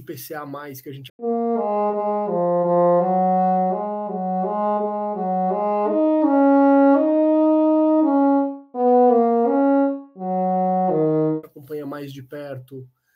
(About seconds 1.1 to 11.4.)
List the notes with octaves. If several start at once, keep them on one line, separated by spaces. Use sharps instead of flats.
A#3
G#3
G#3
F3
F3
F#3
G#3
F#3
G#3
G#3
F#3
G#3
D#4
C#4
D#4
C#4
B3
A#3
C#4
F#3
D#3